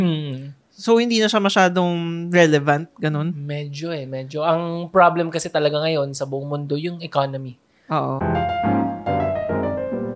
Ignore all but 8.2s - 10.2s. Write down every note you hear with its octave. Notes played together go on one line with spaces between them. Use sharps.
F2 C3 E3 G#3
F5
F5
G#2 F3 A#3 C#4
F#2 D3 G3 B3 F5
E5
D#5
F#2 D#3 G#3 C4 A#4
D5
C5
A#2 G3 B3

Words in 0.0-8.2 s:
Hmm. So, hindi na siya masyadong relevant, ganon. Medyo eh, medyo. Ang problem kasi talaga ngayon sa buong mundo, yung economy. Oo.